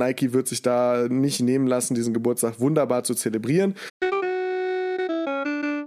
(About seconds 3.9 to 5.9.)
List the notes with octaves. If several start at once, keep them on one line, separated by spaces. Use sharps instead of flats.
F#4
G4
F#4
F#4
E4
C#4
D4
D4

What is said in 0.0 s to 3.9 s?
Nike wird sich da nicht nehmen lassen, diesen Geburtstag wunderbar zu zelebrieren.